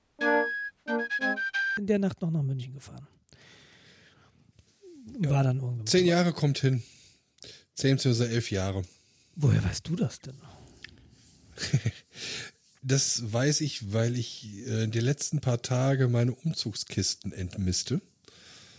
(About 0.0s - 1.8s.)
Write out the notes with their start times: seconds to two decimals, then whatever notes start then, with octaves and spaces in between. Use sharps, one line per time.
0.21 A#3 D4 G#6
0.87 A#3 D4 G6
0.99 G#6
1.10 G#6
1.20 G#3 C4 G#6
1.37 G6
1.54 G6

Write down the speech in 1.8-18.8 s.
in der Nacht noch nach München gefahren. War dann irgendwann. Zehn Jahre kommt hin. Zehn bzw. elf Jahre. Woher weißt du das denn? Das weiß ich, weil ich äh, die letzten paar Tage meine Umzugskisten entmiste.